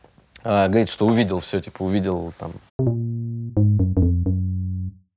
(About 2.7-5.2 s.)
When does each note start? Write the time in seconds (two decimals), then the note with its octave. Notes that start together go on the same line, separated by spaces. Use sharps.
2.79 C3
2.87 A#2
3.57 G#2
3.79 F#2
3.97 F#2
4.02 F2
4.26 F#2